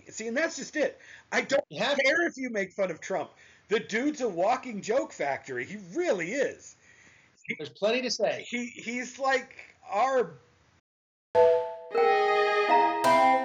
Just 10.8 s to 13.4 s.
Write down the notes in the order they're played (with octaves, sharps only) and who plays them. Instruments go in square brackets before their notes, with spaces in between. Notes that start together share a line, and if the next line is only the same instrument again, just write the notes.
[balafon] B4 E5 A5
[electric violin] G#4 D#5 [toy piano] A#4 G5
[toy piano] E4 F5 A#5
[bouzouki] C4 [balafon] E5 B5